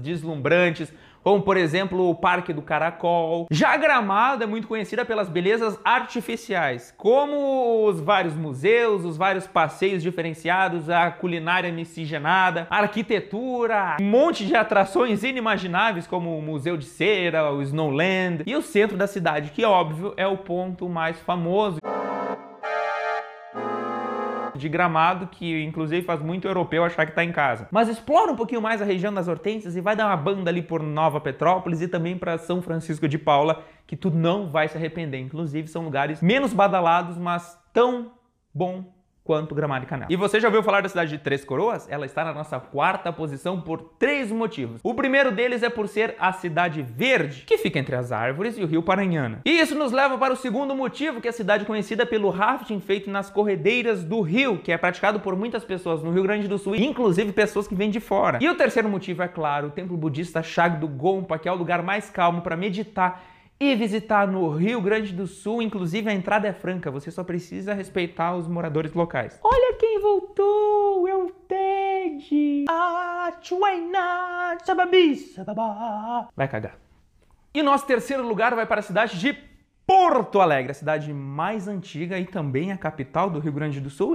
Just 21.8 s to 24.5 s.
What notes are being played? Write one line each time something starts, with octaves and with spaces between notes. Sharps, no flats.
C#3 G3 G#3 B3 C4 A4
A4 D5 D#5 F5 G5 G#5
A#2 A3 B3 C4 G#4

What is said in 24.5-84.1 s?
de Gramado, que inclusive faz muito europeu achar que está em casa. Mas explora um pouquinho mais a região das Hortênsias e vai dar uma banda ali por Nova Petrópolis e também para São Francisco de Paula, que tu não vai se arrepender. Inclusive, são lugares menos badalados, mas tão bom quanto Gramado e Canela. E você já ouviu falar da cidade de Três Coroas? Ela está na nossa quarta posição por três motivos. O primeiro deles é por ser a cidade verde, que fica entre as árvores e o rio Paranhana. E isso nos leva para o segundo motivo, que é a cidade conhecida pelo rafting feito nas corredeiras do rio, que é praticado por muitas pessoas no Rio Grande do Sul, inclusive pessoas que vêm de fora. E o terceiro motivo é claro, o templo budista Chag do Gompa, que é o lugar mais calmo para meditar e visitar no Rio Grande do Sul. Inclusive, a entrada é franca, você só precisa respeitar os moradores locais. Olha quem voltou! É o Ted! Ah, vai cagar. E nosso terceiro lugar vai para a cidade de Porto Alegre, a cidade mais antiga e também a capital do Rio Grande do Sul.